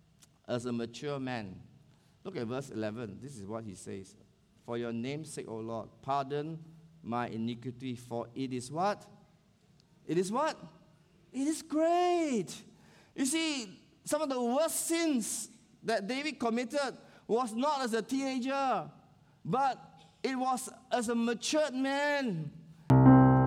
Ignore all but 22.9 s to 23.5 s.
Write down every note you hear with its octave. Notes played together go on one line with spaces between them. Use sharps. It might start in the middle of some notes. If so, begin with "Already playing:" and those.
Already playing: C2
C4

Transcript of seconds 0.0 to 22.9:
as a mature man. Look at verse 11. This is what he says For your name's sake, O Lord, pardon my iniquity, for it is what? It is what? It is great. You see, some of the worst sins that David committed was not as a teenager, but it was as a matured man